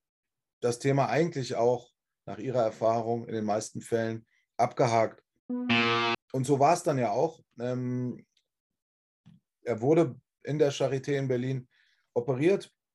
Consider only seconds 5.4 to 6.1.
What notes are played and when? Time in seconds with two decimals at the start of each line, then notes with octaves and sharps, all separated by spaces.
5.50 B3
5.70 A#2 A#3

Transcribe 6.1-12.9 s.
Und so war es dann ja auch. Ähm, er wurde in der Charité in Berlin operiert.